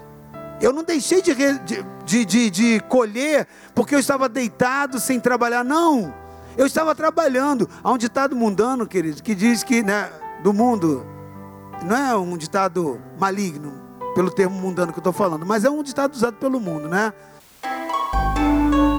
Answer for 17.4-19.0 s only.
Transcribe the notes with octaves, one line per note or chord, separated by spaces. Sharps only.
C4 E4
B5 C#6
G#1 G5
C3 E3 D4 A5
C#5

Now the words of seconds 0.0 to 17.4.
Eu não deixei de, de de, de, colher porque eu estava deitado sem trabalhar. Não, eu estava trabalhando. Há um ditado mundano, querido, que diz que, né, do mundo, não é um ditado maligno, pelo termo mundano que eu estou falando, mas é um ditado usado pelo mundo, né?